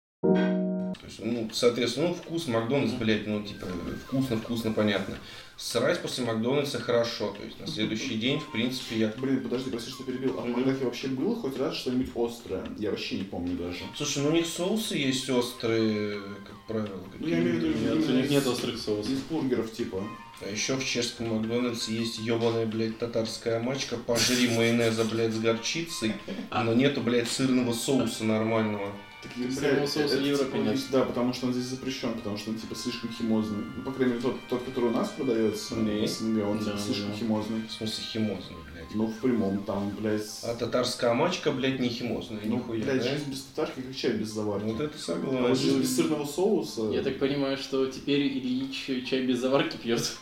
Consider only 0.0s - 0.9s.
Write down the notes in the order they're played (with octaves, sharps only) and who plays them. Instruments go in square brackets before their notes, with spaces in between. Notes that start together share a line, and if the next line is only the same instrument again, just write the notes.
[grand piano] F#3 A#3 D#4 F#4 A#4